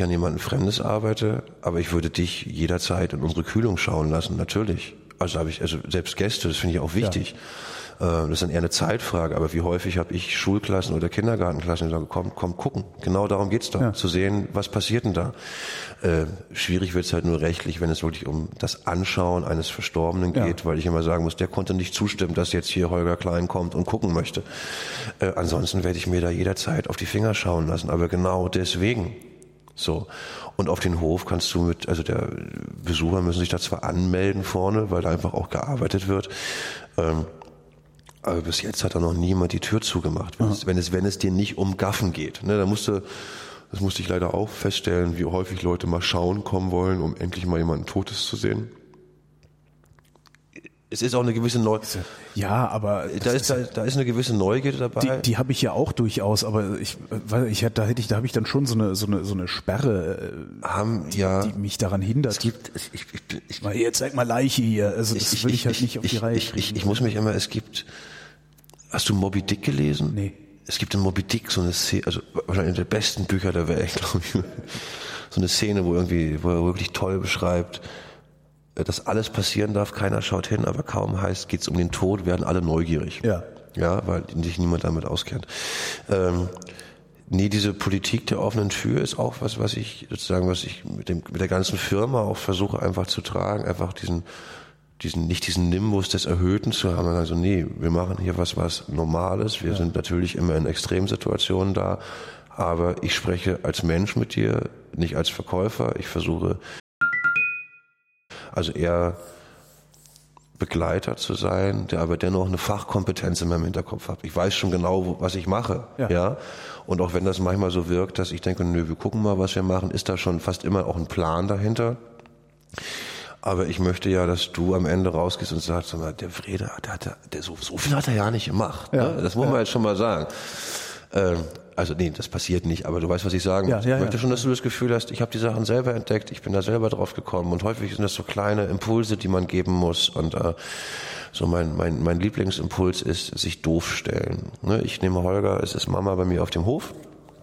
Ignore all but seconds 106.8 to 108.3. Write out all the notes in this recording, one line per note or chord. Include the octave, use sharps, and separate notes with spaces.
F6
B6
F6
D#7